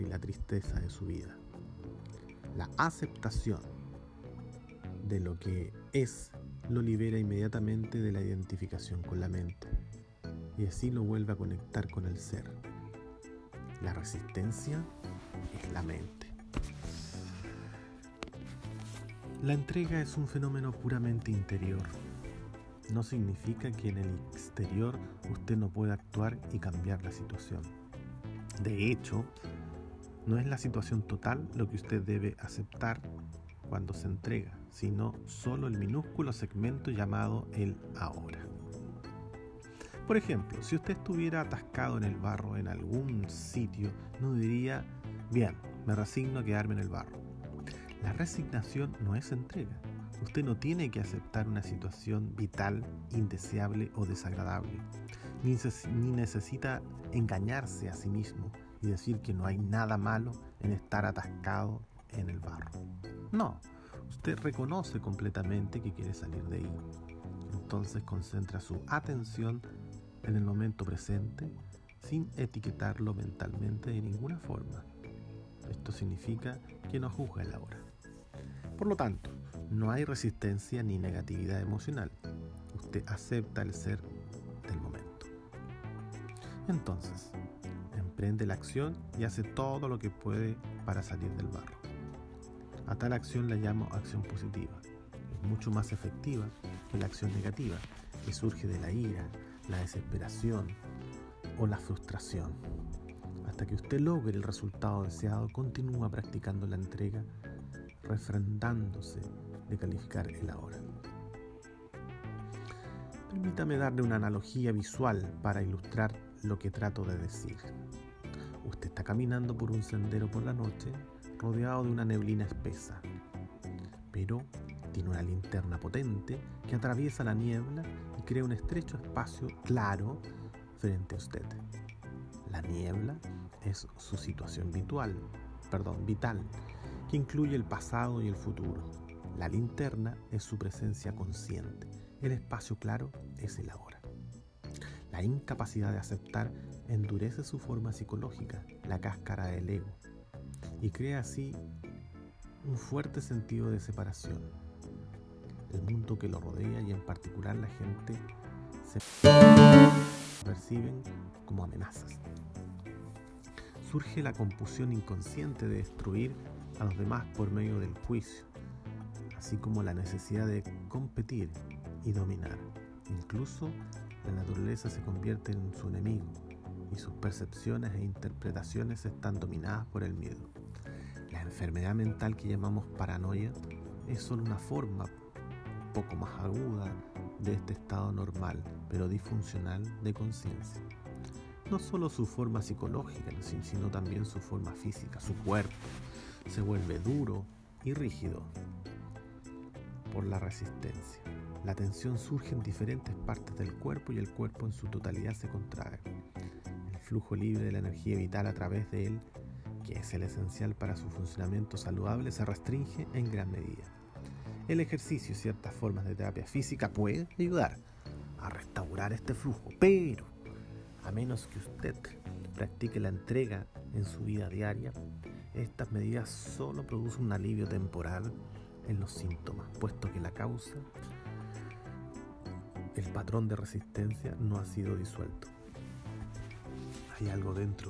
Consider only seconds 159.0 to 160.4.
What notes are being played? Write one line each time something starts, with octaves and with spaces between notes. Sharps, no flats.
D3 D5
A3
D3
C#4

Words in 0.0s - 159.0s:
la tristeza de su vida. La aceptación de lo que es lo libera inmediatamente de la identificación con la mente y así lo vuelve a conectar con el ser. La resistencia es la mente. La entrega es un fenómeno puramente interior. No significa que en el exterior usted no pueda actuar y cambiar la situación. De hecho, no es la situación total lo que usted debe aceptar cuando se entrega, sino solo el minúsculo segmento llamado el ahora. Por ejemplo, si usted estuviera atascado en el barro en algún sitio, no diría, bien, me resigno a quedarme en el barro. La resignación no es entrega. Usted no tiene que aceptar una situación vital, indeseable o desagradable, ni, ni necesita engañarse a sí mismo y decir que no hay nada malo en estar atascado en el barro. No, usted reconoce completamente que quiere salir de ahí. Entonces concentra su atención en el momento presente sin etiquetarlo mentalmente de ninguna forma. Esto significa que no juzga el ahora. Por lo tanto, no hay resistencia ni negatividad emocional. Usted acepta el ser del momento. Entonces, emprende la acción y hace todo lo que puede para salir del barro. A tal acción la llamo acción positiva. Es mucho más efectiva que la acción negativa, que surge de la ira, la desesperación o la frustración. Hasta que usted logre el resultado deseado, continúa practicando la entrega, refrendándose de calificar el ahora. Permítame darle una analogía visual para ilustrar lo que trato de decir. Usted está caminando por un sendero por la noche rodeado de una neblina espesa. Pero Tiene una linterna potente que atraviesa la niebla y crea un estrecho espacio claro frente a usted. La niebla es su situación vital, perdón, vital, que incluye el pasado y el futuro. La linterna es su presencia consciente. El espacio claro es el ahora. La incapacidad de aceptar endurece su forma psicológica, la cáscara del ego, y crea así un fuerte sentido de separación. El mundo que lo rodea y en particular la gente se